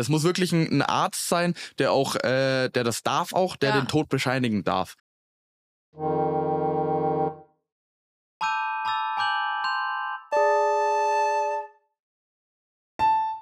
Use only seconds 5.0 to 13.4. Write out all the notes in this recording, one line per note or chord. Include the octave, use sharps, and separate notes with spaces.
F2 D#3
A5 B5 D6 E6 G6 D#7
A5 B5 D6 E6 A6
G#5 B5 D6 G6 F#7
C6 G6 F7
G#4 D5 A5
A5